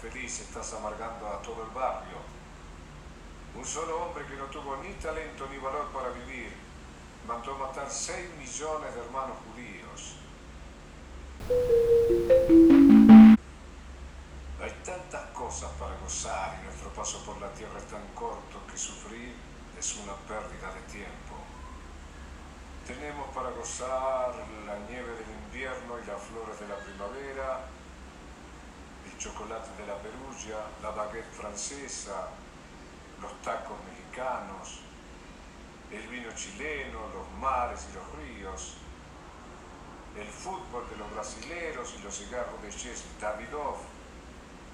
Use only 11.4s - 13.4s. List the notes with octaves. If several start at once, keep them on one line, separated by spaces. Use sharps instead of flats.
B4
A#4
A#4
F4
C5
E4
C#4
A3
A3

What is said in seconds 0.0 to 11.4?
feliz estás amargando a todo el barrio. Un solo hombre que no tuvo ni talento ni valor para vivir mandó matar 6 millones de hermanos judíos.